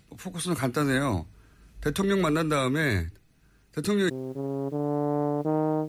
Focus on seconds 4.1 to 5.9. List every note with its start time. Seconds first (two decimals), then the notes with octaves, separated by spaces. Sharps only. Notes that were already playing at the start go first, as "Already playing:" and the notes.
Already playing: C3
4.35 C#3
4.72 D3
5.45 D#3